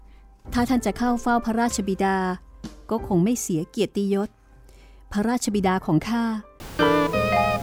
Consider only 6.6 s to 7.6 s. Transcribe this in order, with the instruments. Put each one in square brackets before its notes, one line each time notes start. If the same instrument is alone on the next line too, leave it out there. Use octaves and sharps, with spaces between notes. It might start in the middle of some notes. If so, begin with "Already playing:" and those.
[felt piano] E3 B5 [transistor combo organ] D4 [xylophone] A4 A#4 G6
[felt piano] D#1 G#3 C5 [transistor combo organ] D#5
[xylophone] F5 G#5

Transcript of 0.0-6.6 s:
ถ้าท่านจะเข้าเฝ้าพระราชบิดาก็คงไม่เสียเกียรติยศพระราชบิดาของข้า